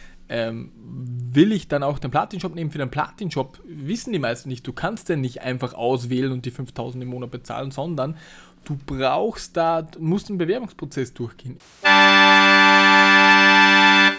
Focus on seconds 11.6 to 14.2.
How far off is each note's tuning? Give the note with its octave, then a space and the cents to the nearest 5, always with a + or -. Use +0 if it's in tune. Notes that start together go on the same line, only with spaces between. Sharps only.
G3 +0 D4 -10 A5 -15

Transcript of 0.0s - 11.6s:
ähm, will ich dann auch den Platin-Shop nehmen. Für den Platin-Shop wissen die meisten nicht, du kannst den nicht einfach auswählen und die 5000 im Monat bezahlen, sondern du brauchst da, musst einen Bewerbungsprozess durchgehen.